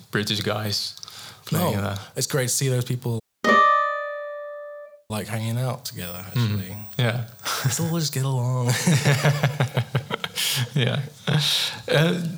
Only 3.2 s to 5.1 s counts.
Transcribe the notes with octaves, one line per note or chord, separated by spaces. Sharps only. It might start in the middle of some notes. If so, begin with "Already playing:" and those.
D5 D#5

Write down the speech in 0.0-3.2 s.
British guys playing No, that. it's great to see those people